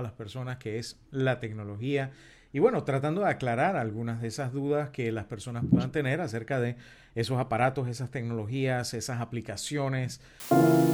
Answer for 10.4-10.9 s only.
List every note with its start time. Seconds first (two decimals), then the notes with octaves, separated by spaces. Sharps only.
10.51 C#3 E3 A#3 F4
10.61 E4